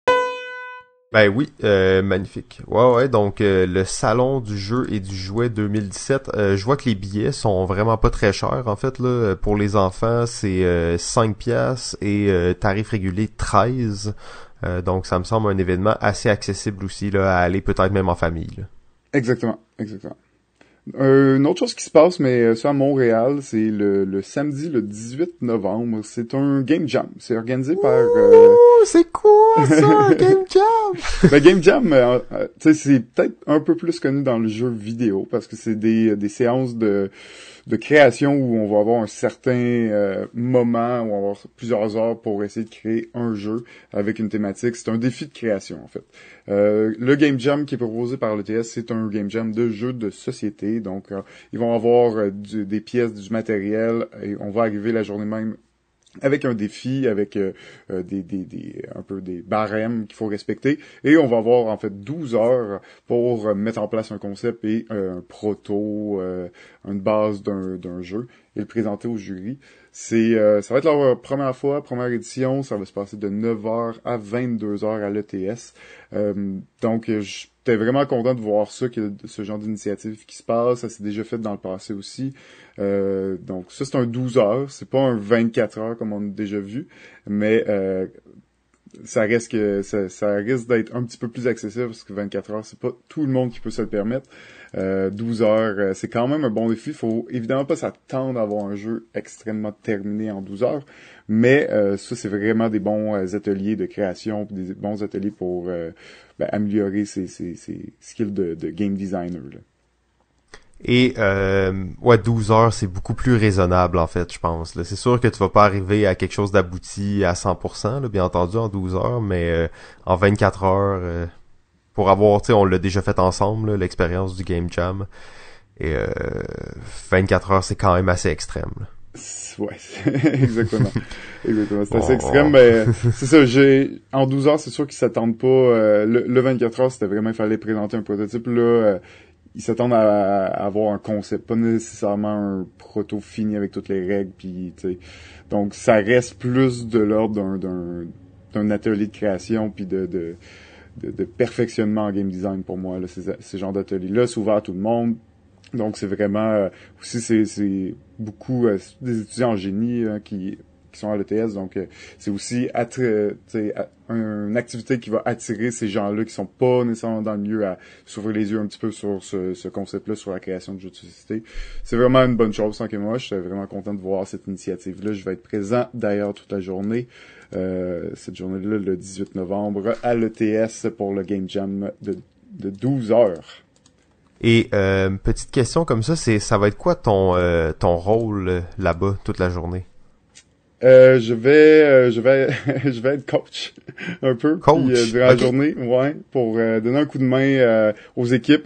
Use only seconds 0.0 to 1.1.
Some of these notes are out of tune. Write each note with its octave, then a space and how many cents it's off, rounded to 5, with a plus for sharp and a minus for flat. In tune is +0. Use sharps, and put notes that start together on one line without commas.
B4 +20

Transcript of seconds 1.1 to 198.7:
Ben oui, euh, magnifique. Ouais, ouais, donc euh, le salon du jeu et du jouet 2017, euh, je vois que les billets sont vraiment pas très chers en fait là. Pour les enfants, c'est 5 pièces et tarif régulier 13. donc ça me semble un événement assez accessible aussi là, à aller peut-être même en famille. Exactement, exactement. Euh, une autre chose qui se passe, mais euh, ça à Montréal, c'est le, le, samedi, le 18 novembre. C'est un Game Jam. C'est organisé par... Euh... C'est quoi ça, un Game Jam? ben, Game Jam, euh, sais, c'est peut-être un peu plus connu dans le jeu vidéo parce que c'est des, des séances de de création où on va avoir un certain euh, moment, où on va avoir plusieurs heures pour essayer de créer un jeu avec une thématique. C'est un défi de création, en fait. Euh, le Game Jam qui est proposé par l'ETS, c'est un Game Jam de jeux de société. Donc, euh, ils vont avoir des pièces, du matériel, et on va arriver la journée même avec un défi, avec euh, euh, des, des, des, un peu des barèmes qu'il faut respecter. Et on va avoir en fait 12 heures pour mettre en place un concept et un proto, euh, une base d'un jeu et le présenter au jury. C'est ça va être leur première fois, première édition, ça va se passer de 9h à 22h à l'ETS. donc j'étais vraiment content de voir ça, que ce genre d'initiative qui se passe, ça s'est déjà fait dans le passé aussi. Euh, donc ça c'est un 12 heures, c'est pas un 24 heures comme on a déjà vu, mais euh, ça reste que ça, risque d'être un petit peu plus accessible parce que 24 heures c'est pas tout le monde qui peut se le permettre. Euh, 12 heures euh, c'est quand même un bon défi. Faut évidemment pas s'attendre à avoir un jeu extrêmement terminé en 12 heures, mais euh, ça c'est vraiment des bons ateliers de création, des bons ateliers pour ben, améliorer ses, skills de, game designer. Et euh, ouais, 12 heures, c'est beaucoup plus raisonnable en fait, je pense. C'est sûr que tu vas pas arriver à quelque chose d'abouti à 100%, là, bien entendu, en 12 heures, mais euh, en 24 heures, euh, pour avoir, tu sais, on l'a déjà fait ensemble, l'expérience du Game Jam. Et 24 heures, c'est quand même assez extrême. Ouais, exactement. exactement. C'est assez extrême, mais c'est ça, j'ai en 12 heures, c'est sûr qu'ils s'attendent pas le, le, 24 heures, c'était vraiment il fallait présenter un prototype là ils s'attendent à, avoir un concept, pas nécessairement un proto fini avec toutes les règles, puis donc ça reste plus de l'ordre d'un d'un atelier de création puis de, de de, perfectionnement en game design pour moi là, ces, ces genres d'ateliers là, c'est ouvert à tout le monde. Donc c'est vraiment euh, aussi c'est beaucoup euh, des étudiants en génie hein, qui qui sont à l'ETS. Donc, euh, c'est aussi une activité qui va attirer ces gens-là qui sont pas nécessairement dans le milieu à s'ouvrir les yeux un petit peu sur ce, concept-là, sur la création de jeux de société. C'est vraiment une bonne chose, sans que moi, je suis vraiment content de voir cette initiative-là. Je vais être présent d'ailleurs toute la journée. Euh, cette journée-là, le 18 novembre, à l'ETS pour le Game Jam de, de 12 heures. Et euh, petite question comme ça, c'est ça va être quoi ton ton rôle là-bas toute la journée? Euh, je vais, euh, je vais, je vais être coach un peu coach? Puis, euh, durant la journée, ouais, pour euh, donner un coup de main aux équipes,